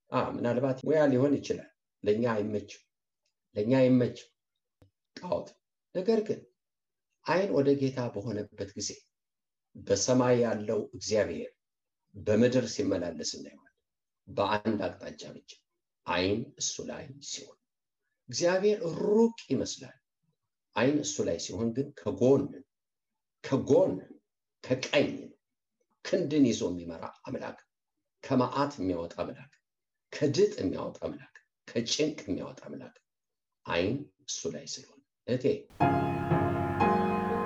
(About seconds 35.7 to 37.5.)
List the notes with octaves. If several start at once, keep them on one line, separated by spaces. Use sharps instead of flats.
G#1 F#2 C#3 F3 F5 G#5
G#1 F#2 C#3 F3
G#1 G#2 F#3 A#3 G#5 C6
A#3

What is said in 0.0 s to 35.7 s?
ምናልባት ሙያ ሊሆን ይችላል። ለእኛ አይመችም። ለእኛ አይመችም። ጣዖት። ነገር ግን አይን ወደ ጌታ በሆነበት ጊዜ በሰማይ ያለው እግዚአብሔር በምድር ሲመላለስ እናየዋል በአንድ አቅጣጫ ብቻ አይን እሱ ላይ ሲሆን እግዚአብሔር ሩቅ ይመስላል። አይን እሱ ላይ ሲሆን ግን ከጎን ከጎን ከቀኝ ክንድን ይዞ የሚመራ አምላክ ከመዓት የሚያወጣ አምላክ ከድጥ የሚያወጣ አምላክ ከጭንቅ የሚያወጣ አምላክ አይን እሱ ላይ ስለሆነ። እህቴ